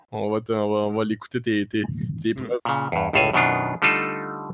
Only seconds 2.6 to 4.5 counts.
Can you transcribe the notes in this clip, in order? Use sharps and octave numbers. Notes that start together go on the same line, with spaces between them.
A#2 C#3
E2 G2
G1 C#2 A2 A4 F5 G#5
F#2 B2 D#3 B3 D4 F4
D3 G3 A3 D#4 F4 A4